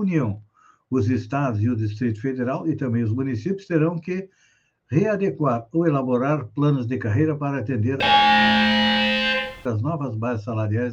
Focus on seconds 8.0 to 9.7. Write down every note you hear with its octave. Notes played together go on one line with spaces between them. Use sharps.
C5 G#5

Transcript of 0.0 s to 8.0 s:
União, os estados e o Distrito Federal e também os municípios terão que readequar ou elaborar planos de carreira para atender